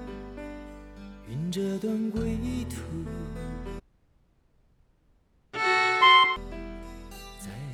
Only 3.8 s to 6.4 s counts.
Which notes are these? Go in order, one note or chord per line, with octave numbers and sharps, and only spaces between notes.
F#4 A4
C6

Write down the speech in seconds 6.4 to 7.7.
再